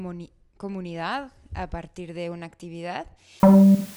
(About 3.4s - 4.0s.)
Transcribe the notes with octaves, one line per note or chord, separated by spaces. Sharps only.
G3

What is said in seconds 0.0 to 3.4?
comunidad a partir de una actividad,